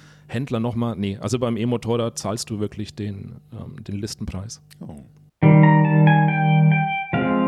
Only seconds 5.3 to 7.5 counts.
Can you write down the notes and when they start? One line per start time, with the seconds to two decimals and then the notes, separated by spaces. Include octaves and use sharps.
5.43 D#3 G3
5.63 A#5
5.85 A5
6.07 G#5
6.28 G5
6.72 G5
7.13 F3 G#3 C4 F5